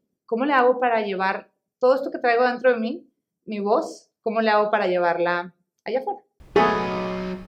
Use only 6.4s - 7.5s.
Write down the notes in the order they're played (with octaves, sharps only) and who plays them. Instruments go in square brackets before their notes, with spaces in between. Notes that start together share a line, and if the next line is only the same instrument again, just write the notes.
[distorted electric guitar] F#3 D#5 [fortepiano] A3 B3 [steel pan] G#4